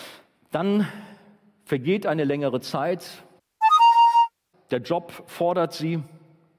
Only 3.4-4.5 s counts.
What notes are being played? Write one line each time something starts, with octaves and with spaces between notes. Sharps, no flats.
A5
D#6
A#5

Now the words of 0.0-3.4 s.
Dann vergeht eine längere Zeit,